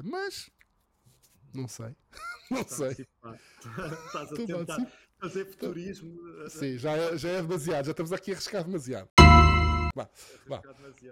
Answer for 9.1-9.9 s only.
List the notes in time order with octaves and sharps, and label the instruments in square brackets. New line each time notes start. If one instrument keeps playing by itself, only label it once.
[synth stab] G#1 D#2 F4 B5 E6 C7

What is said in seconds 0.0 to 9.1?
Mas não sei. Não sei. Estás a tentar fazer futurismo. Sim, já é, já é demasiado. Já estamos aqui a arriscar demasiado.